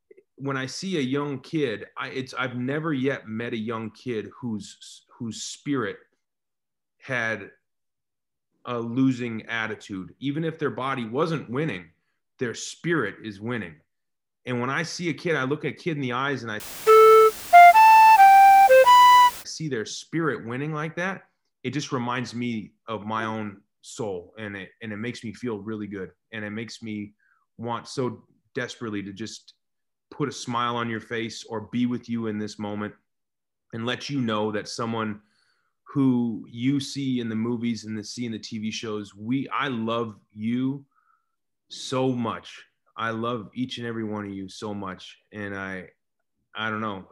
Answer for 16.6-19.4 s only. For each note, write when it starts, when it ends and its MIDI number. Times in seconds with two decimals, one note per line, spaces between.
16.87 17.27 69
17.53 17.70 77
17.74 18.15 81
18.18 18.66 79
18.69 18.85 72
18.85 19.26 83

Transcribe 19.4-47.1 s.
see their spirit winning like that, it just reminds me of my own soul and it and it makes me feel really good and it makes me want so desperately to just put a smile on your face or be with you in this moment and let you know that someone who you see in the movies and the see in the TV shows. We I love you so much. I love each and every one of you so much, and I I don't know.